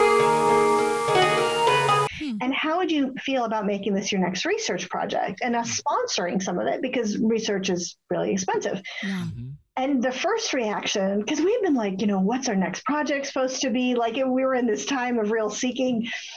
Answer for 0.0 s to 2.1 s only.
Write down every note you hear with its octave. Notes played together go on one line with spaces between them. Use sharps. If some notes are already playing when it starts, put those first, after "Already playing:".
Already playing: A#3 G#4
D#3
A#3
A#3
D#3 G#4
F#4
G#4
D#3 A#4
C#3 B4
G#4